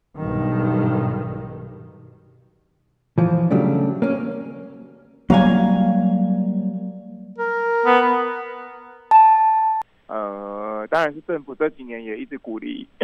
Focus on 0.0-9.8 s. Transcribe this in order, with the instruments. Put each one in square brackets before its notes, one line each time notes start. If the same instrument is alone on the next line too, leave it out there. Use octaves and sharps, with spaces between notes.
[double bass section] B1 G2 D#3
[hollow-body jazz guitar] E3 F3
C#3 F#3 G3 A3 D4
A#3 C#4
[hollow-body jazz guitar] F#3 F5 G#5 [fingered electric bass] G3 A#3
[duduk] A#4
[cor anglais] B3
[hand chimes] A5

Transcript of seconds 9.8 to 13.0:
呃，当然是政府这几年也一直鼓励